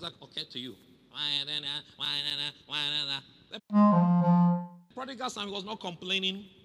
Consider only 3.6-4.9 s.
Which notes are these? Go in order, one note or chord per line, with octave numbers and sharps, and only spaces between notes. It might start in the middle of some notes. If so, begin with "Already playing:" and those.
G#3
F3
F3